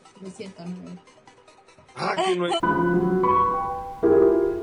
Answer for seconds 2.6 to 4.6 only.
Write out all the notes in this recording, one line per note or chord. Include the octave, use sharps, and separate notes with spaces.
C#3 F3 B5 F#6
F#3
B4 B5 C#6
G5
E4 F4 G4 G#4 A#4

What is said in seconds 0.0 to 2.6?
Lo siento, 9. Ah, qué nueve.